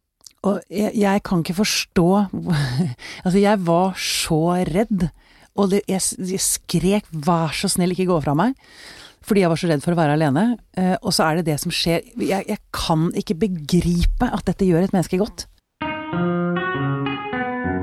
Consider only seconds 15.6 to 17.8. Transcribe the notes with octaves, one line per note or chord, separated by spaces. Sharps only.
D#4
F3
F#4
C#3
G#4
B3
F#2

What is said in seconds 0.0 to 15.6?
Og jeg, jeg kan ikke forstå Altså, jeg var så redd. Og det, jeg, jeg skrek 'vær så snill, ikke gå fra meg', fordi jeg var så redd for å være alene. Eh, og så er det det som skjer. Jeg, jeg kan ikke begripe at dette gjør et menneske godt.